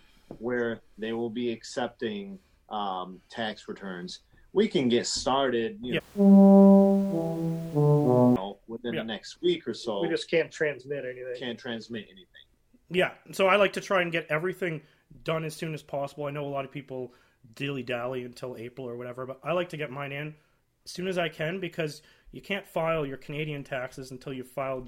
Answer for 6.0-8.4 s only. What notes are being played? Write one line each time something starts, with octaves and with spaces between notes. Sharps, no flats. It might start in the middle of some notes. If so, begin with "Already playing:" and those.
G3
E3
D3
B2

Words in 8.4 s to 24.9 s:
know, within Yeah. the next week or so. We just can't transmit anything. can't transmit anything. Yeah, so I like to try and get everything done as soon as possible. I know a lot of people dilly dally until April or whatever, but I like to get mine in as soon as I can because you can't file your Canadian taxes until you've filed